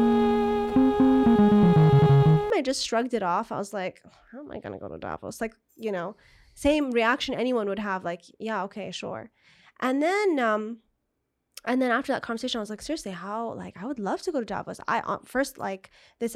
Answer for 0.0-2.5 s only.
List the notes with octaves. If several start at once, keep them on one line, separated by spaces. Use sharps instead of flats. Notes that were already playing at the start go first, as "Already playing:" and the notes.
Already playing: A#3 G#4
C4 G#4
C4
A#3
G#3
G#3
F3
D#3
C#3
D#3
C#3
D#3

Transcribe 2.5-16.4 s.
I just shrugged it off. I was like, how am I going to go to Davos? Like, you know, same reaction anyone would have, like, yeah, okay, sure. And then, um, and then after that conversation, I was like, seriously, how? Like, I would love to go to Davos. I uh, first like this